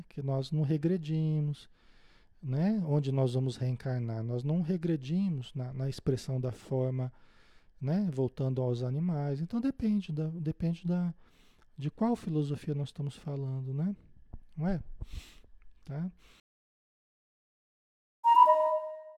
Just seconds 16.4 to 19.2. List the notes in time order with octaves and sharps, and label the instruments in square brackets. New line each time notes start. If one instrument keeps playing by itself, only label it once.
[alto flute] A#5
B5
D#5